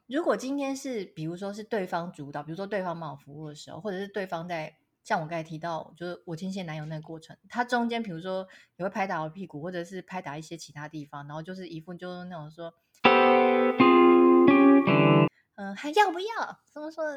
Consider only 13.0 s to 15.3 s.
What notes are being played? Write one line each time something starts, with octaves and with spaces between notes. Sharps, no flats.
B3 G4 A4 C5 F#5
C4 F4 G#4
C#4 G4
D3 E3 G3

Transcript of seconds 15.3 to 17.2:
嗯、呃，还要不要？怎么说？